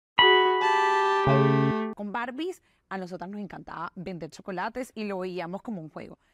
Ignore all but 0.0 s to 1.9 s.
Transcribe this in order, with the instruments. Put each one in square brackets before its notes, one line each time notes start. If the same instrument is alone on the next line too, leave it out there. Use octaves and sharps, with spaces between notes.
[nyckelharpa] F#4 G#4 [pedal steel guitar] B5
[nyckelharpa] G4 [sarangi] A5
[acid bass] C#3 [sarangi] A3